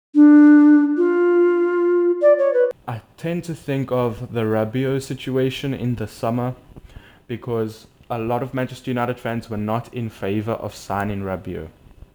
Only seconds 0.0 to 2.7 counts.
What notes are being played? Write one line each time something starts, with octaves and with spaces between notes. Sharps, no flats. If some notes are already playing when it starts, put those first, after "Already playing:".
D4
F4
D5
C#5
B4